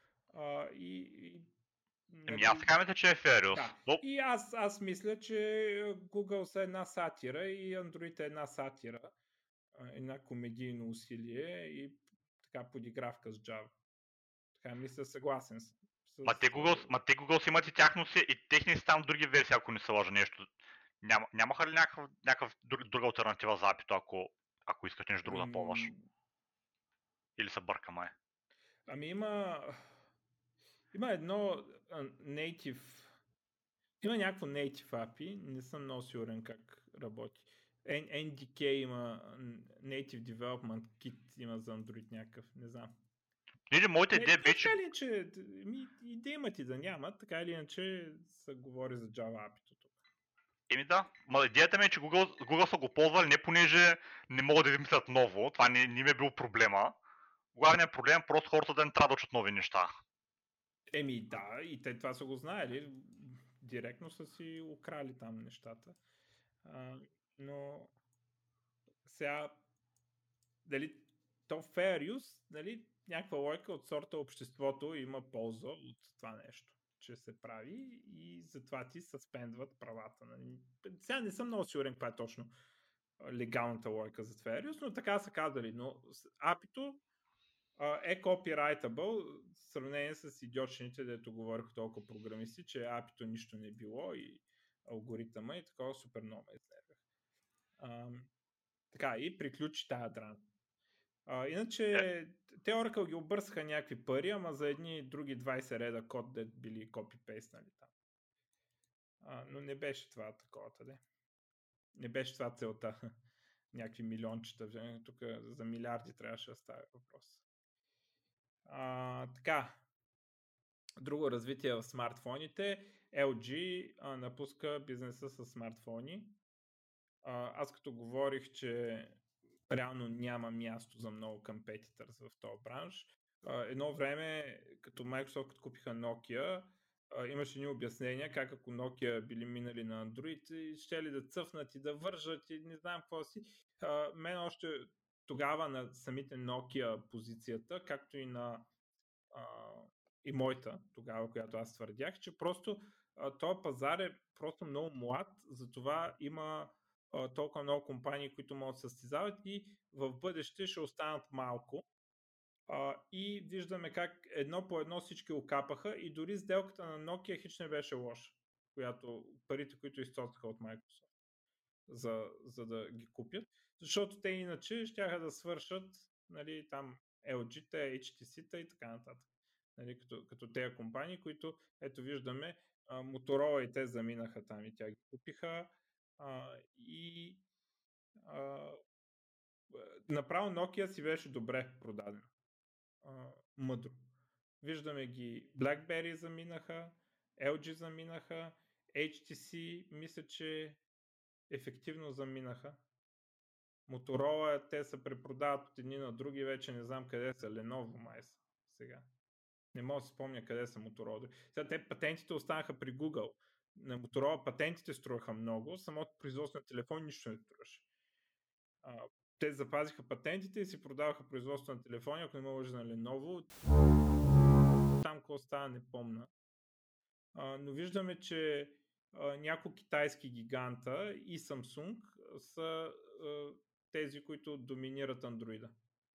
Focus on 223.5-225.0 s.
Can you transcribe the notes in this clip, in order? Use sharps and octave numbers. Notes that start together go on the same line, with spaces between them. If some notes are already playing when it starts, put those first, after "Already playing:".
D2
C#2